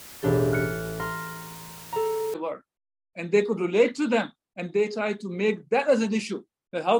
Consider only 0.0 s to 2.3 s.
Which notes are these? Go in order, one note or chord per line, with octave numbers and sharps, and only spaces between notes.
E1 A1 D4 E4 G4 A6
F6 F#6 A6 B6 C#7
A#5 C6 F6 A#6
A4 A#5